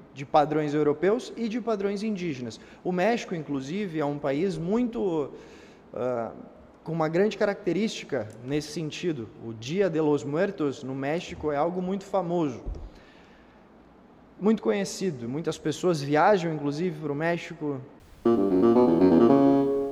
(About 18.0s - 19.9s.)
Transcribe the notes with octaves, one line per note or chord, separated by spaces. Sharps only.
A#2
G2
F#2
A#2
B2
E2
F#2
E2
A#2
C#3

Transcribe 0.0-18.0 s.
de padrões europeus e de padrões indígenas. O México, inclusive, é um país muito. Uh, com uma grande característica nesse sentido. O Dia de los Muertos no México é algo muito famoso muito conhecido. Muitas pessoas viajam, inclusive, para o México